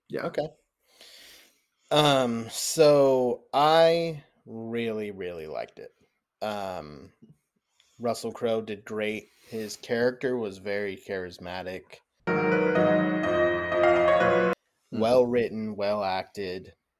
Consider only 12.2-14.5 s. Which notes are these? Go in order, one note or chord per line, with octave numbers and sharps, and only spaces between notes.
G#2 D#3 F#3 A#4
B4
G#2 D#3 F#3 D#5
F2 F3 D#5
F2 F3 D#5
F5
D#5
C#5
A#2 F#3 B4